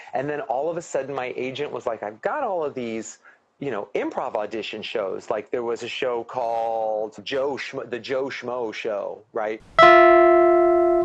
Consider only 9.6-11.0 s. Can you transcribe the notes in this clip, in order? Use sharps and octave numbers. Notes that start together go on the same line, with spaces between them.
F4 E5